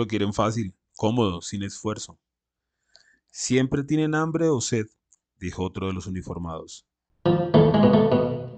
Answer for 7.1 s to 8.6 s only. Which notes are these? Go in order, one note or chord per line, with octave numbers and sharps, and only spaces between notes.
F3
E2 A3
G#3
B2
A3
B2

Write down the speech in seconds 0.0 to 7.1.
lo quieren fácil, cómodo, sin esfuerzo. Siempre tienen hambre o sed, dijo otro de los uniformados.